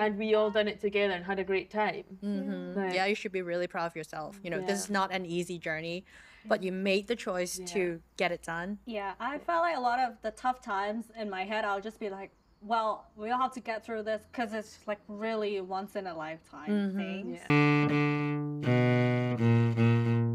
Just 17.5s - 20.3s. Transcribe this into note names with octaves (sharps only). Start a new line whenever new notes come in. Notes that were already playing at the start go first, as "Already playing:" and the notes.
Already playing: D3
D3
B2
A#2
A#2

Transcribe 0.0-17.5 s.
and we all done it together and had a great time. Mm-hmm. Like, Yeah, you should be really proud of yourself. You know, this is not an easy journey, but you made the choice to get it done. yeah, I felt like a lot of the tough times in my head, I'll just be like, well, we all have to get through this because it's like really once in a lifetime mm-hmm. thing. Yeah.